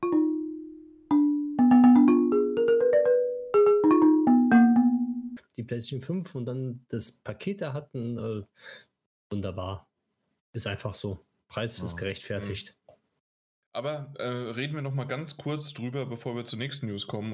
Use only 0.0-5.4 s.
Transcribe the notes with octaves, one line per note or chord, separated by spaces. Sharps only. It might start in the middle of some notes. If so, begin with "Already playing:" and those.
F4
D#4
D4
B3
B3
B3
D4
F4
G#4
A#4
A#4
B4
D5
B4
G#4
G#4
D#4
F4
D#4
B3
A#3
B3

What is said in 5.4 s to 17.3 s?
die PlayStation 5 und dann das Paket da hatten, äh, wunderbar. Ist einfach so. Preis ist Ja. gerechtfertigt. Aber äh, reden wir noch mal ganz kurz drüber, bevor wir zur nächsten News kommen.